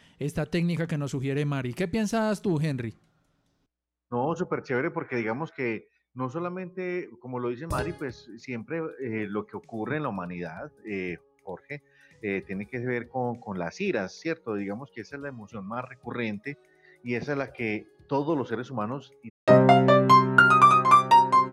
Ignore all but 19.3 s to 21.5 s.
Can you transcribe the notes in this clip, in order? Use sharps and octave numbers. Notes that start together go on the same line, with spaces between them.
C3 G3 C4 D#5
F5
D5
C6
F6
D#6
D6
D#6
C6
D6
A#5
C6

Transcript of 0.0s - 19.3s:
esta técnica que nos sugiere Mari. ¿Qué piensas tú, Henry? No, súper chévere porque digamos que no solamente, como lo dice Mari, pues siempre eh, lo que ocurre en la humanidad, eh, Jorge, eh, tiene que ver con, con, las iras, ¿cierto? Digamos que esa es la emoción más recurrente y esa es la que todos los seres humanos